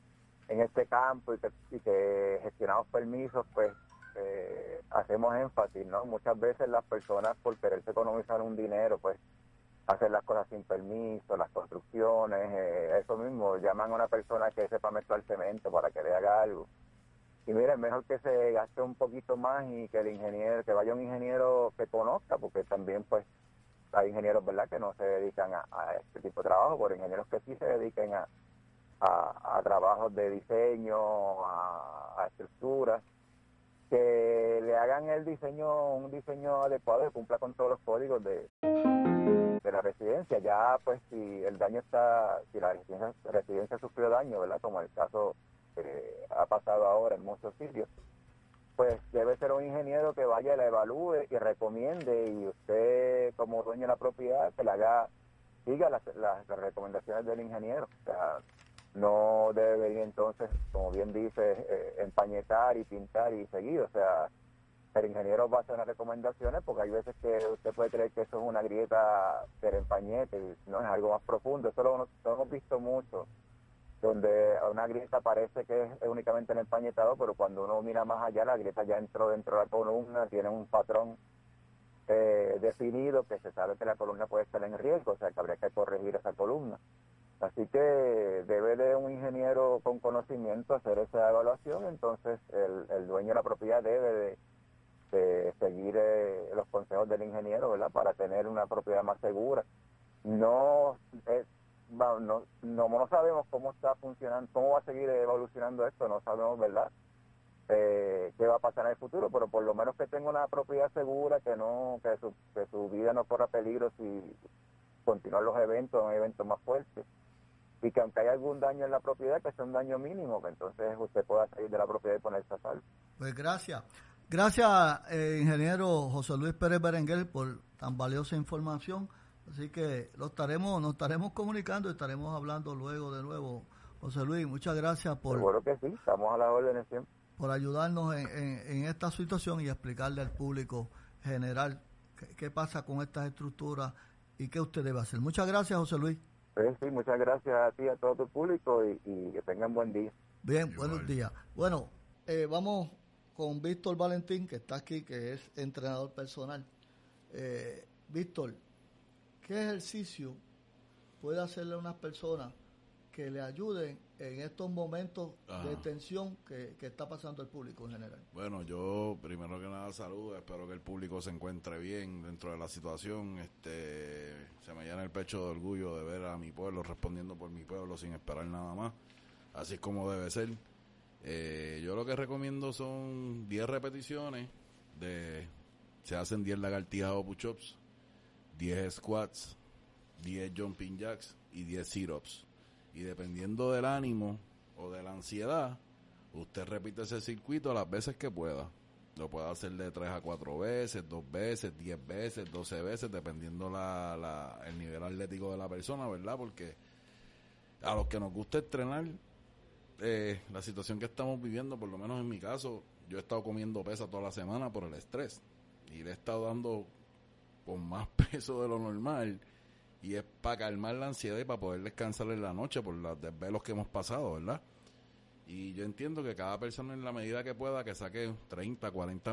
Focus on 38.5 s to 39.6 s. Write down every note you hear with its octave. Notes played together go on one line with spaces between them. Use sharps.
D#4
C4
F3
G#3